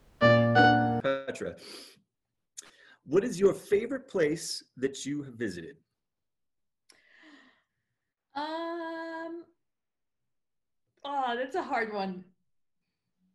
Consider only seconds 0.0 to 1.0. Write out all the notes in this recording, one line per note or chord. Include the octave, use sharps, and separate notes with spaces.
A#2 D5
A#3 D4 A#4 F#5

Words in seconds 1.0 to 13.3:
Petra. What is your favorite place that you have visited? Um, oh, that's a hard one.